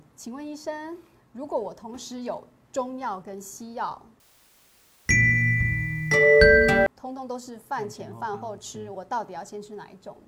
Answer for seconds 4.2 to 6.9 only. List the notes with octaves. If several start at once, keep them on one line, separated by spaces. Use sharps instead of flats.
A#2 E3 B6 D7
D#3
A4 D5 B6
A#3 G6
G3 D5 E5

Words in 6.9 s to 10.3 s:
通通都是饭前饭后吃，我到底要先吃哪一种？